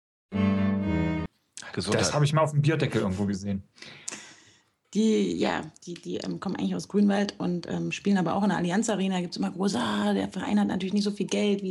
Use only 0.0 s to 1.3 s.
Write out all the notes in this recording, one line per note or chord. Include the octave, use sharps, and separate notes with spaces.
G2 A3
E2 D#4